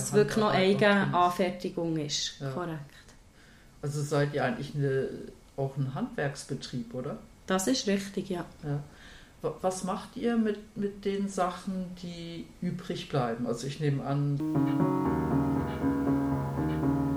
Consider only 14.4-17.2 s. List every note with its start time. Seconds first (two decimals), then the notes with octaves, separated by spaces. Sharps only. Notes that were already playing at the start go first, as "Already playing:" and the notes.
Already playing: D#3
14.55 C#3
14.80 F#3
15.05 D#2
15.31 C#3
15.56 C#2
15.81 C#2
16.07 C#3
16.31 C#2
16.57 D#2
16.83 C#3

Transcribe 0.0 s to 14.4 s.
dass wirklich noch eigene Anfertigung ist. Ja. Korrekt. Also seid ihr eigentlich eine, auch ein Handwerksbetrieb, oder? Das ist richtig, ja. ja. Was macht ihr mit, mit den Sachen, die übrig bleiben? Also ich nehme an,